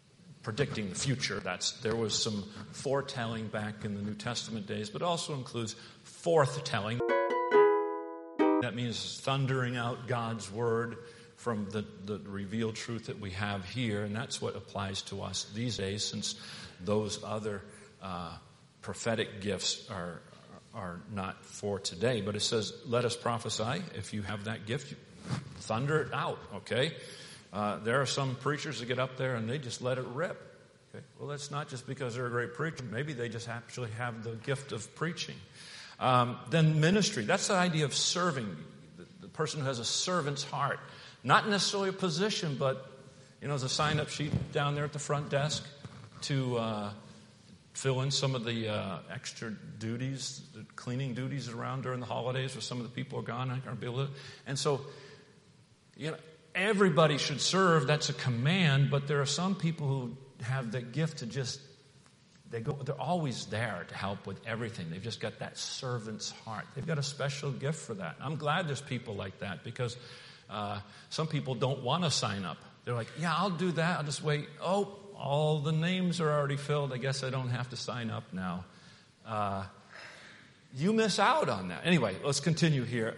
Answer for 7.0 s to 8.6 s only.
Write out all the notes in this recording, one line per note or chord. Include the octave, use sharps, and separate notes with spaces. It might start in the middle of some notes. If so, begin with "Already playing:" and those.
Already playing: F4 A#4
B4 C#5
B4
E4 G#4 B4
D#4 G4 B4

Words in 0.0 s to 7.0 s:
predicting the future. That's there was some foretelling back in the New Testament days, but also includes forthtelling.